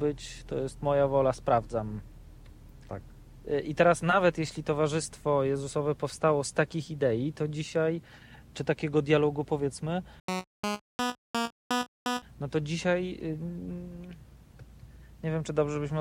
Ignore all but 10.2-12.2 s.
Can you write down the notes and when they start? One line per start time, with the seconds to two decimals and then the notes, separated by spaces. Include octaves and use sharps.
10.28 F#3
10.64 G#3
10.99 B3
11.35 A#3
11.71 B3
12.06 B3